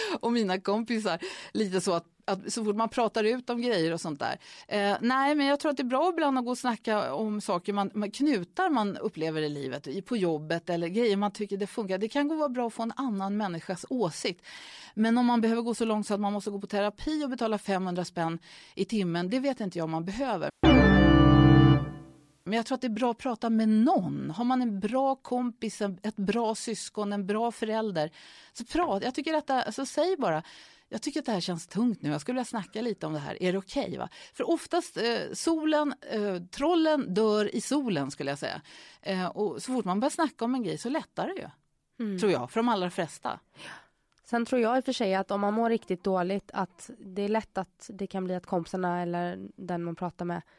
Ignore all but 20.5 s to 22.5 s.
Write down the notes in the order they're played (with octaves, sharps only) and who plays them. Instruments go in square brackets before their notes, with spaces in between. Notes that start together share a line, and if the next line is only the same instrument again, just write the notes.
[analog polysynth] C2 D3 D5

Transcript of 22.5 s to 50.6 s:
Men jag tror att det är bra att prata med någon. Har man en bra kompis, ett bra syskon, en bra förälder, så prata. Jag tycker att alltså, säg bara jag tycker att det här känns tungt nu, jag skulle vilja snacka lite om det här, är det okej? Okay, För oftast, eh, solen, eh, trollen dör i solen skulle jag säga. Eh, och så fort man börjar snacka om en grej så lättar det ju. Mm. Tror jag, för de allra flesta. Sen tror jag i och för sig att om man mår riktigt dåligt att det är lätt att det kan bli att kompisarna eller den man pratar med